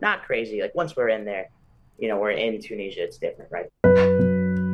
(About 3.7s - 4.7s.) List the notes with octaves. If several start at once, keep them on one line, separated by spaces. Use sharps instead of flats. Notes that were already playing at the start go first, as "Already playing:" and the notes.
F#2 B4
F#2